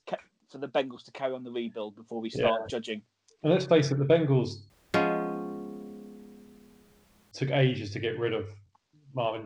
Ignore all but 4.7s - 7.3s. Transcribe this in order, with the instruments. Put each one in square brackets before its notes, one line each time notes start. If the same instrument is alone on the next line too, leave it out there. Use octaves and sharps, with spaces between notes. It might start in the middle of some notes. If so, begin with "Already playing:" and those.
[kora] F3 G#3 B3 C#4